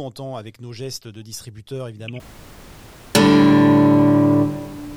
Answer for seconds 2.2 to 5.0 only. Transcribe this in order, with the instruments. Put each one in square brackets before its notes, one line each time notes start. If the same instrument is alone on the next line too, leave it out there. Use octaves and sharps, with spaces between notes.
[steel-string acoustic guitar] A2 D3 G3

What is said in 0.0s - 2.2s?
en temps avec nos gestes de distributeurs. Évidemment,